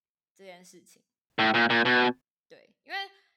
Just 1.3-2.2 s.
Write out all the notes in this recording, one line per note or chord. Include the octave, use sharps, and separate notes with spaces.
A2
A#2
A#2
B2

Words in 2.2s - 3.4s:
对，因为